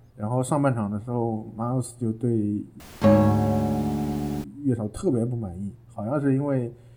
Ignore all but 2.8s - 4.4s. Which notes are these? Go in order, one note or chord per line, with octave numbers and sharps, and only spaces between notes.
D2 G#2 C#5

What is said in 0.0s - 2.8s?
然后上半场的时候，Miles 就对